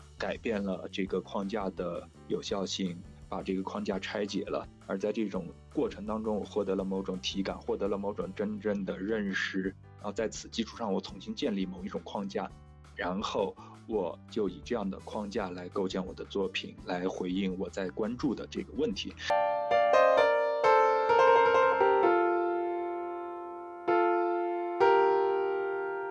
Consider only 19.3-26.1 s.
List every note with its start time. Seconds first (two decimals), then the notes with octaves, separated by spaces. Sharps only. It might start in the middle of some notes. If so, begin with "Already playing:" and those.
Already playing: D5 F5 G5 A5
19.71 D5 F5
19.93 C5 D#5
20.17 A#4 D5
20.64 A4 C5
21.09 A#4
21.19 C5
21.27 A#4
21.36 C5
21.46 A#4
21.54 C5
21.63 A#4
21.72 C5
21.80 G4 A#4
22.03 F4 A4
23.88 F4 A4
24.80 G4 A#4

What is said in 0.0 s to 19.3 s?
改变了这个框架的有效性。把这个框架拆解了，而在这种过程当中，我获得了某种体感，获得了某种真正的认识，然后在此基础上，我重新建立某一种框架，然后我就以这样的框架来构建我的作品，来回应我在关注的这个问题。